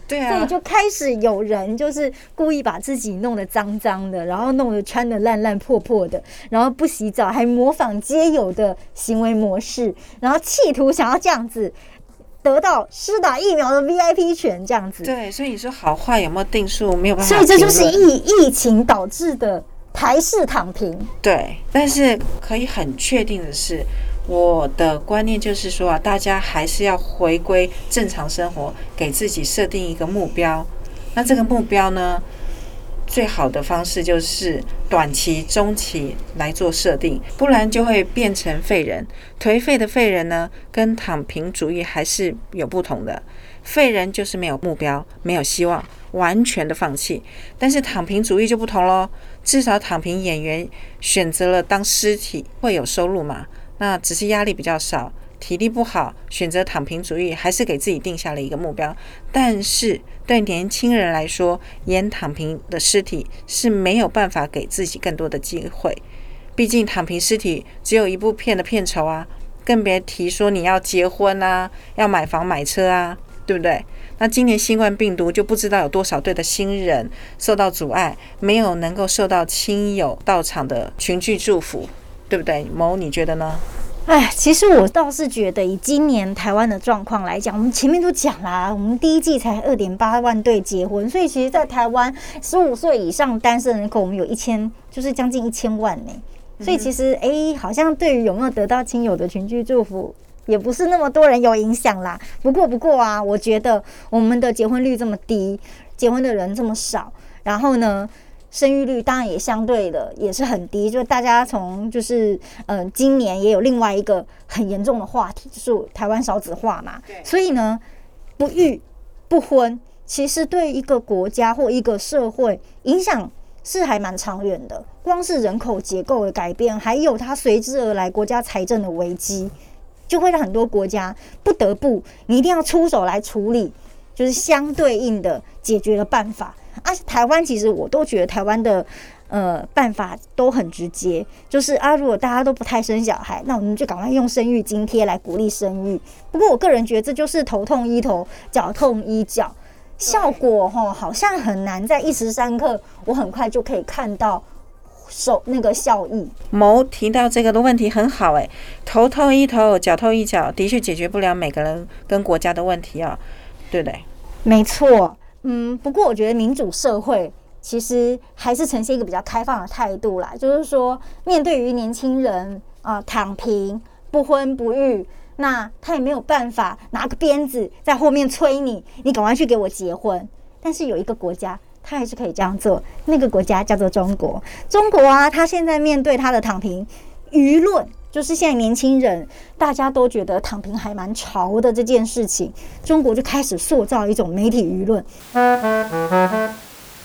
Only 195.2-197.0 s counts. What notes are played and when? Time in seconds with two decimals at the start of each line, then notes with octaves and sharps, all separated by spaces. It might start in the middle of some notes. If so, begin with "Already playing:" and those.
195.35 B3
195.63 A3
195.91 E3
196.11 F#3
196.31 A3